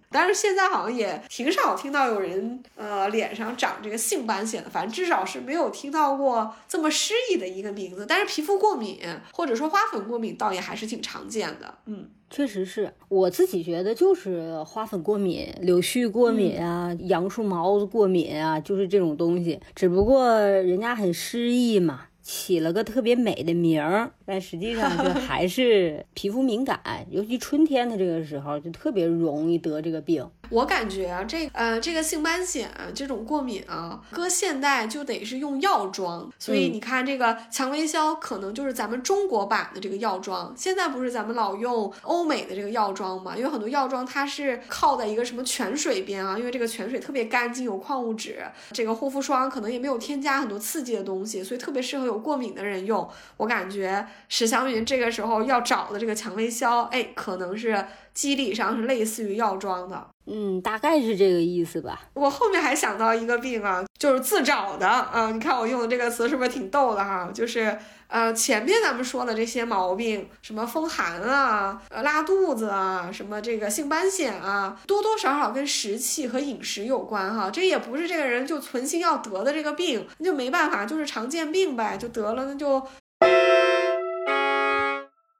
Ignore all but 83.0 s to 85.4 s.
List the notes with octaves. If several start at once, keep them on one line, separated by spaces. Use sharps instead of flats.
F4 F#4 A#4 C5 E5 E6
C#4 G#4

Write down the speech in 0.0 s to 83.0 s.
但是现在好像也挺少听到有人呃脸上长这个性斑癣的，反正至少是没有听到过这么诗意的一个名字。但是皮肤过敏或者说花粉过敏，倒也还是挺常见的。嗯。确实是我自己觉得就是花粉过敏、柳絮过敏啊、杨树毛子过敏啊，就是这种东西。只不过人家很诗意嘛，起了个特别美的名儿，但实际上就还是皮肤敏感，尤其春天的这个时候就特别容易得这个病。我感觉啊，这呃，这个性斑癣这种过敏啊，搁现代就得是用药妆。所以你看，这个蔷薇消可能就是咱们中国版的这个药妆。现在不是咱们老用欧美的这个药妆嘛？因为很多药妆它是靠在一个什么泉水边啊，因为这个泉水特别干净，有矿物质。这个护肤霜可能也没有添加很多刺激的东西，所以特别适合有过敏的人用。我感觉史湘云这个时候要找的这个蔷薇销，哎，可能是机理上是类似于药妆的。嗯，大概是这个意思吧。我后面还想到一个病啊，就是自找的啊。你看我用的这个词是不是挺逗的哈？就是呃，前面咱们说的这些毛病，什么风寒啊，呃，拉肚子啊，什么这个性斑癣啊，多多少少跟食气和饮食有关哈。这也不是这个人就存心要得的这个病，那就没办法，就是常见病呗，就得了那就。